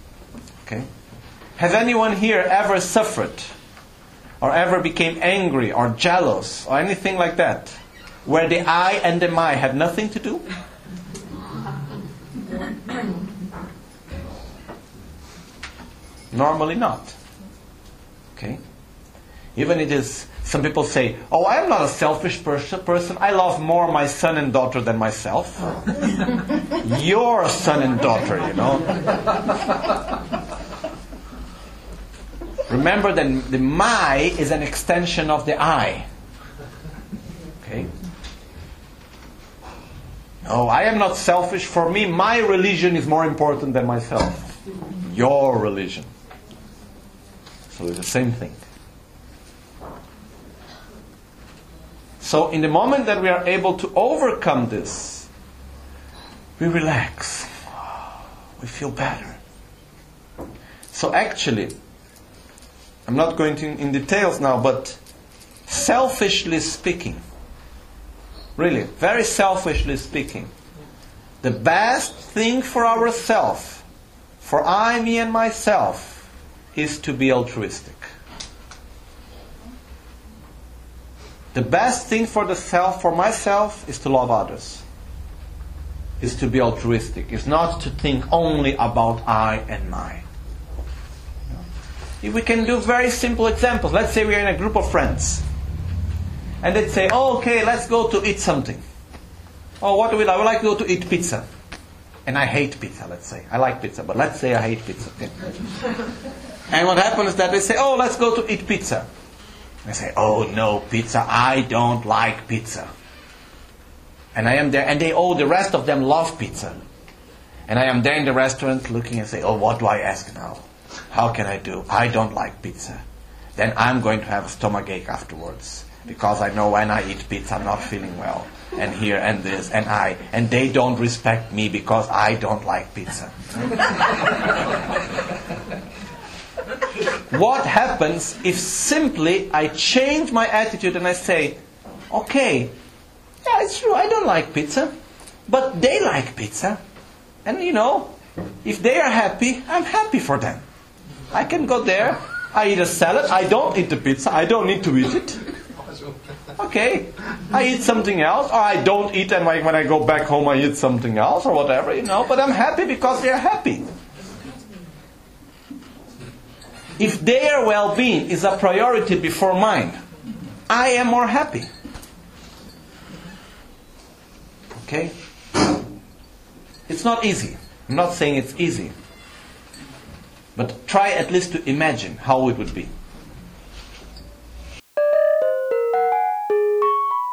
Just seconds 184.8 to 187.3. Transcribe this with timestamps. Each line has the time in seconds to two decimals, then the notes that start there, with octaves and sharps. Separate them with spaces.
184.97 D5
185.13 D#5
185.42 C5
185.71 A#4
185.94 F#5
186.12 G#5
186.50 G#4
186.82 C#6
187.11 B5